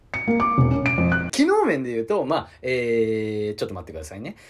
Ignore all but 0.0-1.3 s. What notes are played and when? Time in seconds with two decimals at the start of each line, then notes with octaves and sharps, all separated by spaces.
0.14 C#7
0.27 A#3
0.40 D6
0.58 E1
0.71 C#4
0.86 D7
0.98 F2
1.12 F#6